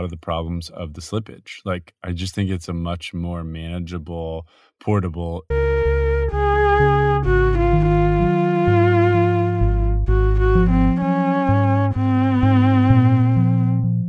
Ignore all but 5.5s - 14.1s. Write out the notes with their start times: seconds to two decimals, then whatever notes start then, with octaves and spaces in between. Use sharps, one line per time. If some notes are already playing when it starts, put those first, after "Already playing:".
Already playing: C#2 A#4
5.85 C#2
6.32 C#2 G#4
6.79 C#3
7.26 G#1 F#4
7.57 F4
7.73 D#3
7.88 F4
8.20 F#3
8.67 G#2
9.14 F3
9.61 G#1
10.08 G#1 F#4
10.39 F#4
10.55 F3
10.70 C4
11.01 F#3 C#4
11.49 G#2
11.96 G#2 C4
12.43 G#2
12.90 A#2
13.36 F3
13.84 F3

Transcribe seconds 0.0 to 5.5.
of the problems of the slippage. Like, I just think it's a much more manageable, portable,